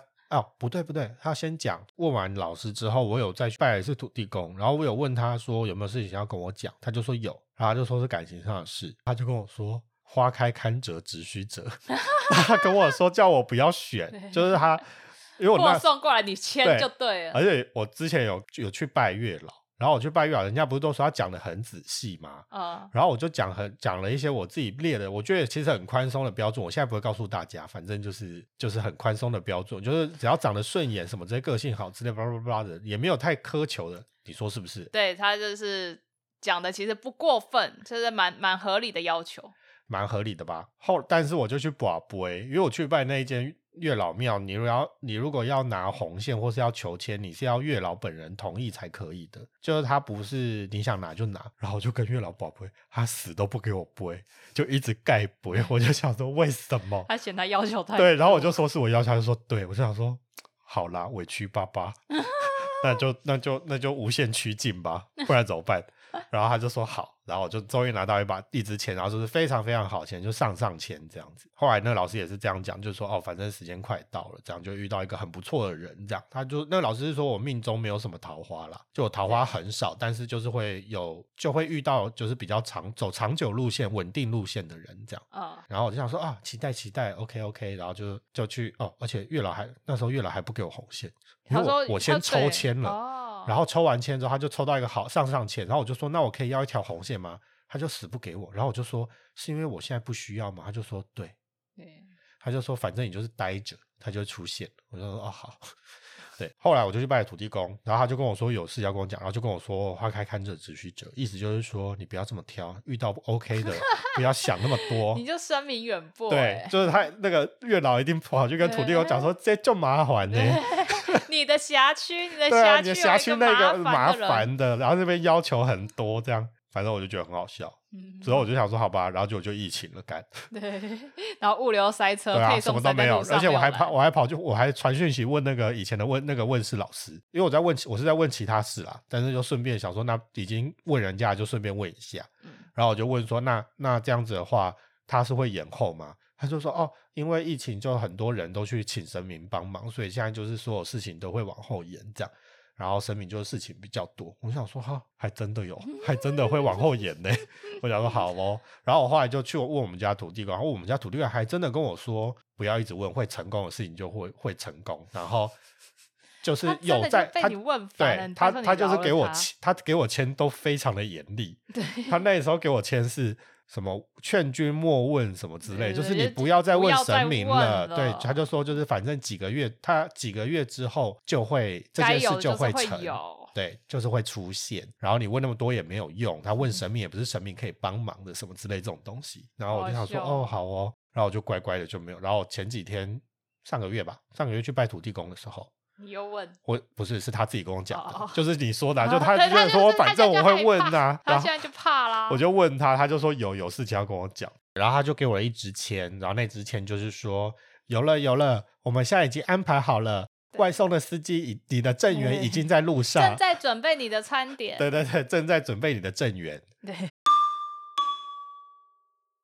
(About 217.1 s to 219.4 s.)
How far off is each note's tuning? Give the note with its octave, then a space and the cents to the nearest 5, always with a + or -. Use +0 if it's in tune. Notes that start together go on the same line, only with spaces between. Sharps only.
D6 +20
D6 -45